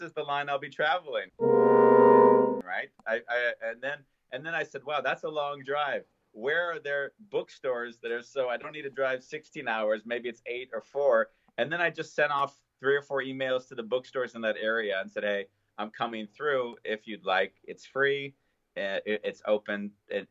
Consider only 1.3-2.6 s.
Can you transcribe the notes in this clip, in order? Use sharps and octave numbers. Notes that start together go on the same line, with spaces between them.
C3 G#3 A#3 B3 A#4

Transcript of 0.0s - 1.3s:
is the line I'll be traveling."